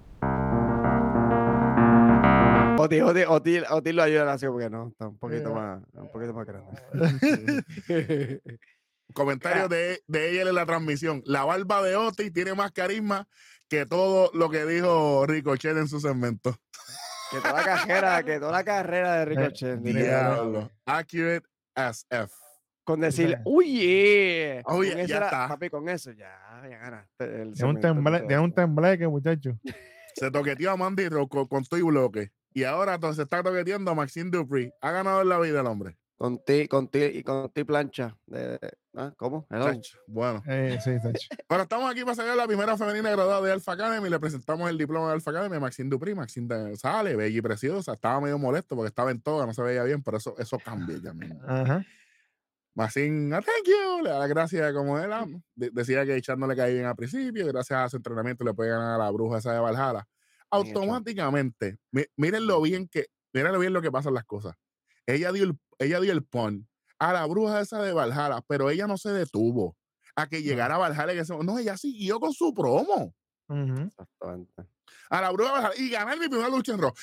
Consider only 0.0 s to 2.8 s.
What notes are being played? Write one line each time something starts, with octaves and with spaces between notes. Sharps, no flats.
C2
C2
A#2
A#3
C2
C2
A#2
A#3
C2
C2
A#2
A#3
C2
C2
A#2
A#3